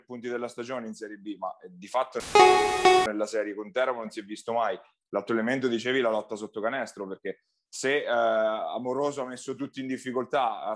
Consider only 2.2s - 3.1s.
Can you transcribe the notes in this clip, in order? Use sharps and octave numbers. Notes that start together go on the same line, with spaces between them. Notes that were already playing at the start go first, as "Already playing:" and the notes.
G#4
F#4
F#4